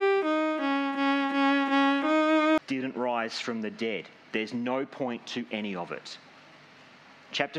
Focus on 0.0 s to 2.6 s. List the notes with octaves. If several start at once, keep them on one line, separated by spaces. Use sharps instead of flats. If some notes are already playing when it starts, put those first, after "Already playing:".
Already playing: G4
D#4
C#4
C#4
C#4
C#4
D#4